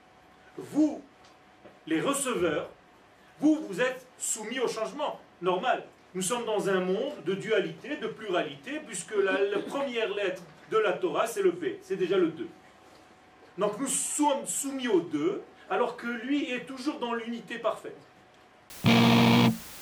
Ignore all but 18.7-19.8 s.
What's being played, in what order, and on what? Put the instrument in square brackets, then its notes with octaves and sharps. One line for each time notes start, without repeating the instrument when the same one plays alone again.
[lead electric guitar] B1 A#3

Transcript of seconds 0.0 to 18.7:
Vous, les receveurs, vous, vous êtes soumis au changement. Normal. Nous sommes dans un monde de dualité, de pluralité, puisque la, première lettre de la Torah, c'est le P. C'est déjà le 2. Donc nous sommes soumis au 2, alors que lui est toujours dans l'unité parfaite.